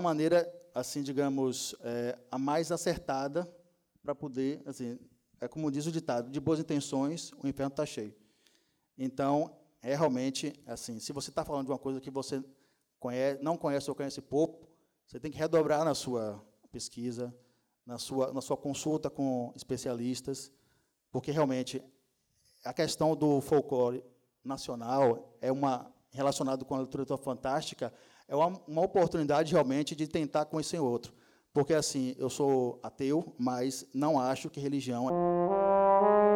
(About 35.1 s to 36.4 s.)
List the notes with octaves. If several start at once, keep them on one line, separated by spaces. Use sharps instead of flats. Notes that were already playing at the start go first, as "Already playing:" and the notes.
Already playing: F3
G3
G#3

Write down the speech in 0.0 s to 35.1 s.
maneira, assim, digamos, é, a mais acertada para poder, assim, é como diz o ditado, de boas intenções o inferno está cheio. Então, é realmente assim, se você está falando de uma coisa que você conhece, não conhece ou conhece pouco, você tem que redobrar na sua pesquisa, na sua, na sua consulta com especialistas, porque realmente a questão do folclore nacional é uma relacionado com a literatura fantástica é uma, uma oportunidade realmente de tentar conhecer outro, porque assim eu sou ateu, mas não acho que religião